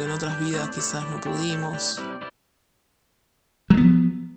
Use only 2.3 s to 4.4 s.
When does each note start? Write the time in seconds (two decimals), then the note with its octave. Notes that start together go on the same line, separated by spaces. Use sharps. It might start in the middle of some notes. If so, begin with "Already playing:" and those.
3.70 F#3
3.74 G#3
3.77 B3
3.81 F3